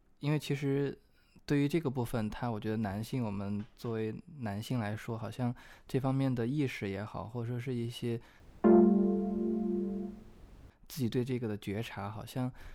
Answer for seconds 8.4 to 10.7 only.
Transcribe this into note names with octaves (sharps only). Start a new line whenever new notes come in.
G3 A3 F4